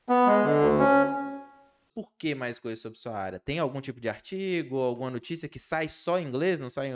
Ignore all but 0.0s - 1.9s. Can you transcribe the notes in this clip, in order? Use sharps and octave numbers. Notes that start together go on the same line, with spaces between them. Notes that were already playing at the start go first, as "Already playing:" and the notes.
B3
G#3
D3
D2
C#4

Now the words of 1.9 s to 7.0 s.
Por que mais coisas sobre sua área? Tem algum tipo de artigo, alguma notícia que sai só em inglês, não sai em